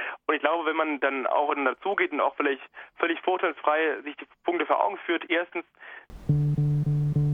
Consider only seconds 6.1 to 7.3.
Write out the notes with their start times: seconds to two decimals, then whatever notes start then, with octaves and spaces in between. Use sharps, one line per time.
6.29 D3
6.57 D3
6.86 D3
7.15 D3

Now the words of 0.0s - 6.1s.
Und ich glaube, wenn man dann auch dazugeht und auch vielleicht völlig vorteilsfrei sich die Punkte vor Augen führt, erstens,